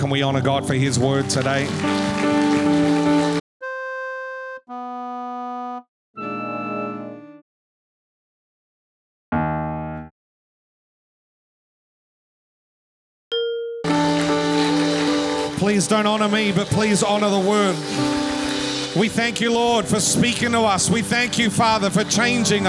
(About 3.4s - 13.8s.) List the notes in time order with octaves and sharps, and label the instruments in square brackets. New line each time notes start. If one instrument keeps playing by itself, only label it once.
[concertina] C5
B3
[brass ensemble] A#2 G#3 [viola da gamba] D#3 D4 [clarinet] E6
[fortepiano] D#2
[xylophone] A#4